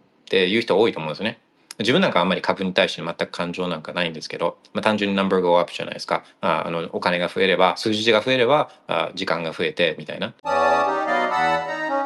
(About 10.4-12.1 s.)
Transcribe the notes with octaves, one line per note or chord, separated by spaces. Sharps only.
E2 E3 C#4 D5 A5 D#6
D#4 G4
F#3 B3 D5 D#5 F5
E2 F#5 A5 B5 E6
D#4 A#5
C#4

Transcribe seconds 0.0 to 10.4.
ていう人多いと思うんですよね。自分なんかあんまり株に対して全く感情なんかないんですけど、まあ、単純にナンバー go up じゃないですか。ああのお金が増えれば数字が増えればあ時間が増えてみたいな。